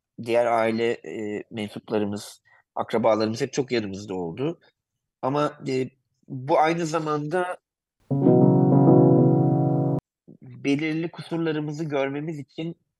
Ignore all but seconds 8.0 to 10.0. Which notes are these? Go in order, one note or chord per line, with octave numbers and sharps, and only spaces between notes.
C#3
F#3
B2 E3
C#3 F#3
C#3 F#3
B2 E3
C#3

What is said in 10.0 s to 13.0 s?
belirli kusurlarımızı görmemiz için